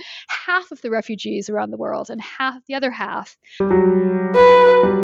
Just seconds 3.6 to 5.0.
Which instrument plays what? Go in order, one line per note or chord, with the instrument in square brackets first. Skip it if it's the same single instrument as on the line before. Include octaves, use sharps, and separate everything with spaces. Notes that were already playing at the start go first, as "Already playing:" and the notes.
Already playing: [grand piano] G3
F#3
[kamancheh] B4
[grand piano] G3